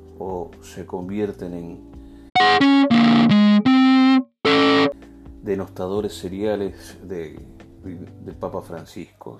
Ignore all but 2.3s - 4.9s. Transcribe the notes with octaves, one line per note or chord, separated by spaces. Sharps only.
G#4 F#5
C#4
D3 A#3
G#3
C4
C#4 A4